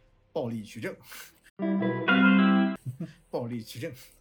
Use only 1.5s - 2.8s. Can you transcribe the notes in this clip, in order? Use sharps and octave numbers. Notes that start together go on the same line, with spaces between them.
G3 E4
B1 E4 B4
G3 C4 F#4 B4 F5
C5
E4 G4